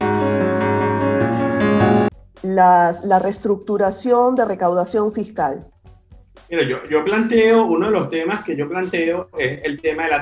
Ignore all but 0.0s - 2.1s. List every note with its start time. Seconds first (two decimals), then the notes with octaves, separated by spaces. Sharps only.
0.01 G#2 F#4
0.21 C#4
0.40 F#3
0.61 G#2
0.81 G#2
1.01 C#4
1.20 A#2
1.40 C#4
1.60 G#3
1.80 A#2 F#4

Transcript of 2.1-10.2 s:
la reestructuración de recaudación fiscal? Yo, yo, planteo, uno de los temas que yo planteo es el tema de la